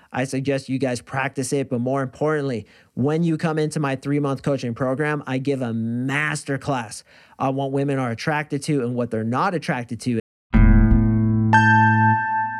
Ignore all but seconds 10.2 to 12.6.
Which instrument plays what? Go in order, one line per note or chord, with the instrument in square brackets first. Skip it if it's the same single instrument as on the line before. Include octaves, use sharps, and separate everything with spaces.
[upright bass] E1 B3 [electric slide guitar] A2
[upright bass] B3
[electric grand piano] A5 G6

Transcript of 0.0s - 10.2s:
I suggest you guys practice it. But more importantly, when you come into my three month coaching program, I give a master class on what women are attracted to and what they're not attracted to.